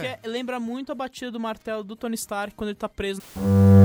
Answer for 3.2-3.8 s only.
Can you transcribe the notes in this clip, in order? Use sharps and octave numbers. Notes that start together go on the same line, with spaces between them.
G2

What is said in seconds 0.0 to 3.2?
Que é- lembra muito a batida do martelo do Tony Stark quando ele tá preso